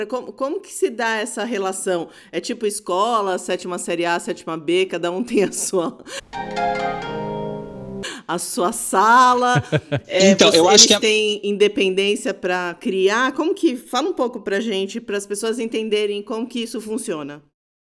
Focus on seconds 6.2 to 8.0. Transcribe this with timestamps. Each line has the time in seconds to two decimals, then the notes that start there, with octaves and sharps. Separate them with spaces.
6.33 C#3 F3 G#3 C4 G5 A#5
6.51 A#5
6.56 F5 G#5
6.75 F5
6.79 D#5 G5
7.02 C3 D#3 G#3 C#4 A#4
7.71 C3 G3